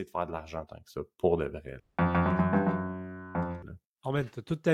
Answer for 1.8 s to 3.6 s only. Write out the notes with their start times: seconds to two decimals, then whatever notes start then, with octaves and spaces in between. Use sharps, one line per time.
1.99 F2
2.15 F2
2.26 F#2
2.39 F#2
2.53 G2
2.67 F#2
3.35 F2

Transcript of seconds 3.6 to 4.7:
Là. Oh t'as toute ta